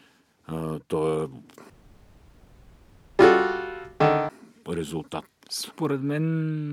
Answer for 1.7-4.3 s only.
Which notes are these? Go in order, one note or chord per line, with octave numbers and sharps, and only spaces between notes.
G3 F4 F#4 A4
D3 D#3